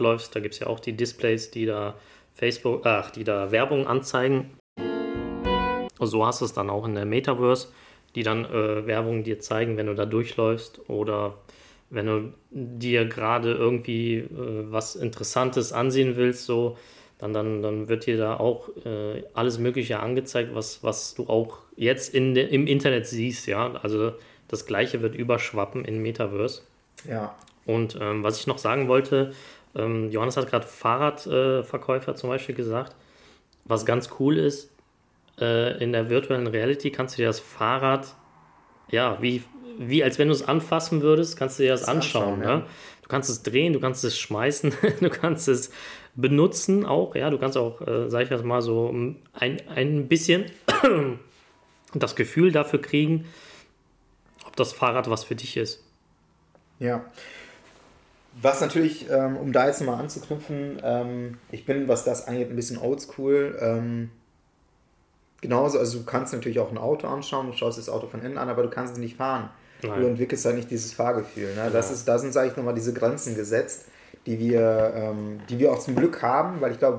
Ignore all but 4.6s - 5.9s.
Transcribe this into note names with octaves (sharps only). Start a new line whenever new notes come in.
A3 A#3 C#4 F4
B2 F#3
F#3 F#4 B4